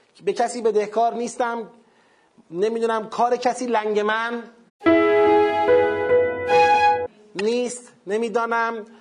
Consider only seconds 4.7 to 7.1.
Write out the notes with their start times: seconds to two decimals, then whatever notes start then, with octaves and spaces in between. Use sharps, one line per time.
4.86 E4 G#4
5.26 E4
5.68 B4
6.09 B4
6.51 B4 G#5